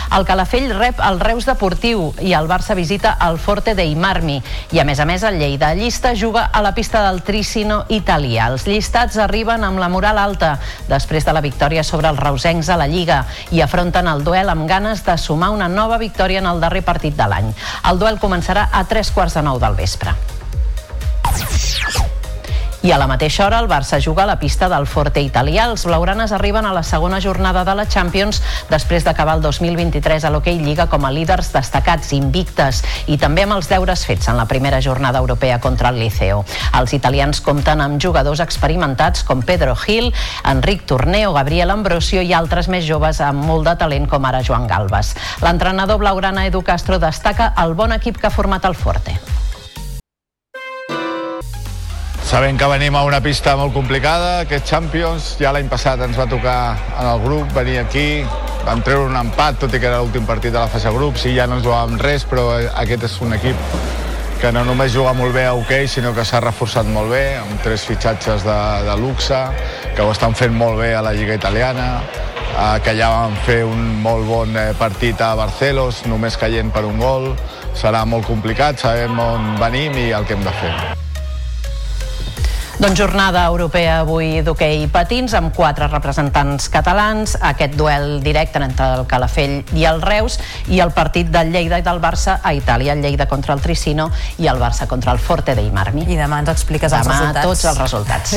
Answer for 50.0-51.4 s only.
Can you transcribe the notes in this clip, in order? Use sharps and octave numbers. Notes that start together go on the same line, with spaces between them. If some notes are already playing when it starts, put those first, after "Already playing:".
C5
F#3 E4 B4 C5 D5 F#5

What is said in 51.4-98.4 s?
Sabem que venim a una pista molt complicada, aquest Champions, ja l'any passat ens va tocar en el grup venir aquí, vam treure un empat, tot i que era l'últim partit de la fase grups i ja no ens jugàvem res, però aquest és un equip que no només juga molt bé a hoquei, sinó que s'ha reforçat molt bé, amb tres fitxatges de, de luxe, que ho estan fent molt bé a la Lliga Italiana, eh, que ja vam fer un molt bon eh, partit a Barcelos, només caient per un gol, serà molt complicat, sabem on venim i el que hem de fer. Doncs jornada europea avui d'hoquei patins amb quatre representants catalans, aquest duel directe entre el Calafell i el Reus i el partit del Lleida i del Barça a Itàlia, el Lleida contra el Tricino i el Barça contra el Forte dei Marmi. I demà ens expliques els demà resultats. tots els resultats.